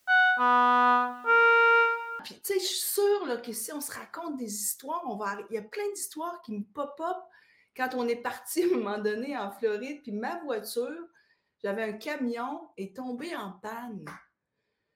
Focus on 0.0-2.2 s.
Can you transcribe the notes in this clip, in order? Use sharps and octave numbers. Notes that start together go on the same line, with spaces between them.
F#5
B3
A#4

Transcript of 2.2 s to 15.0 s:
Puis, tu sais, je suis sûre que si on se raconte des histoires, on va... il y a plein d'histoires qui me pop-up quand on est parti à un moment donné en Floride, puis ma voiture, j'avais un camion, est tombé en panne.